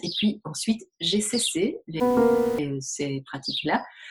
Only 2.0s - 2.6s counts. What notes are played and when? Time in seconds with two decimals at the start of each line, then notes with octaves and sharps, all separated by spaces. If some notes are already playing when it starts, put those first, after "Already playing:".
Already playing: B3
2.17 A#3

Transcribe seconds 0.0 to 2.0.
Et puis, ensuite, j'ai cessé